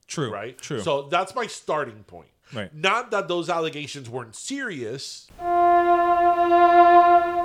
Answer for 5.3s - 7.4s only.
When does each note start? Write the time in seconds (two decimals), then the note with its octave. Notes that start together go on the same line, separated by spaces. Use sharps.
5.44 F4
6.36 F4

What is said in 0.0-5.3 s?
True, Right? true. So that's my starting point. Right. Not that those allegations weren't serious.